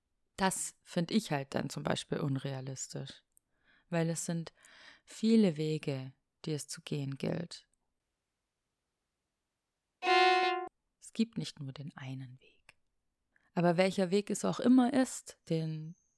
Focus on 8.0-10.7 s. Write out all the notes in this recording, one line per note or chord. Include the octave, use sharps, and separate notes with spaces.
F4 F#4